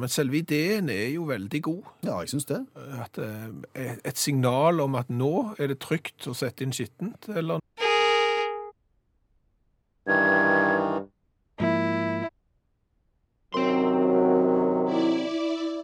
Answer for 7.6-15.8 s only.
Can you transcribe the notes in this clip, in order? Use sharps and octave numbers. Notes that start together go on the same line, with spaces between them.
G#4 A#4
G2 D#3 E3 G#6
G#2 F3 A#3 E4
F#2 C3 D#3 F#3 C4 C6
E4 D5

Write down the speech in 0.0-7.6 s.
Men selve ideen er jo veldig god. Ja, jeg syns det. At, eh, et signal om at nå er det trygt å sette inn skittent, eller